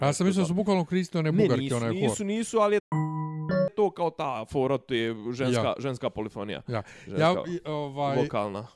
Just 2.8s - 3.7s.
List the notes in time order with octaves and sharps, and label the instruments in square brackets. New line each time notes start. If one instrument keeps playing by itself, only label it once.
[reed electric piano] D#3 [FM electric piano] B5
[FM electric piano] F#3 C#5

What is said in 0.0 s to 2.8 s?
A sam mislio su bukvalno koristili one Ne, bugarke, nisu, onaj nisu, nisu, ali je